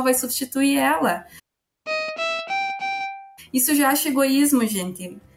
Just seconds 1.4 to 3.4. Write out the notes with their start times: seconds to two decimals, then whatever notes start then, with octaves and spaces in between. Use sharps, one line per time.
1.87 D#5
2.18 E5
2.49 G5
2.80 G5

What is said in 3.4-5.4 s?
Isso já acha egoísmo, gente.